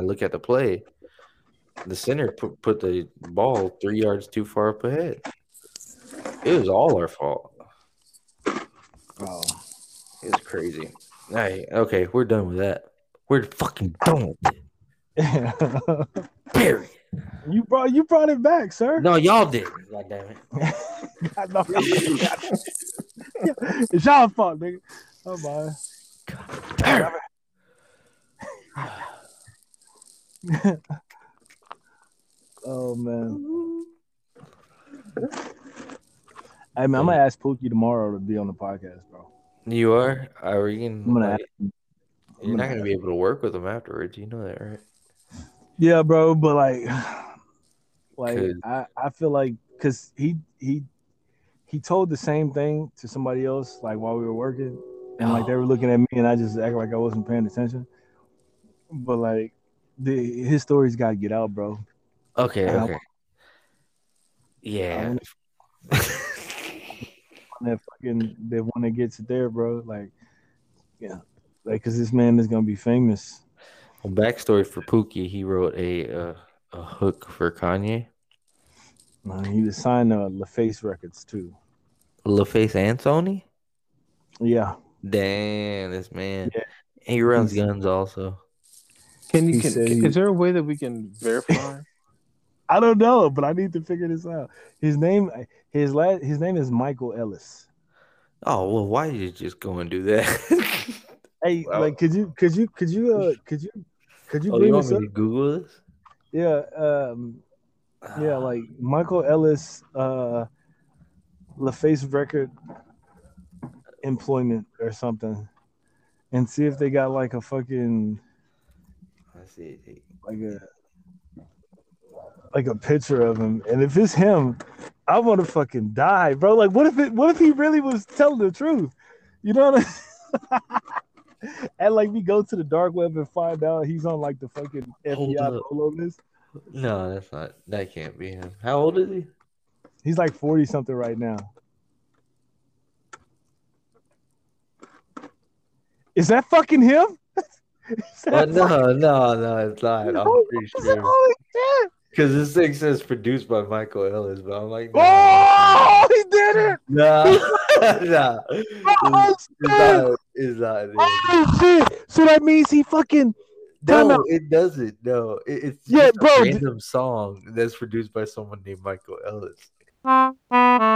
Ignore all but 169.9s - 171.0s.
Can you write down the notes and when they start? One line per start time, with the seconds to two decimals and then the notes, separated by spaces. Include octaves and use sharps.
170.07 C4
170.52 B3
170.79 A3